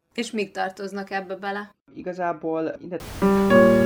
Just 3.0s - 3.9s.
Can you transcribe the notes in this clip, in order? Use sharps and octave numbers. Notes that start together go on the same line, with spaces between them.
G3
A#2 C#5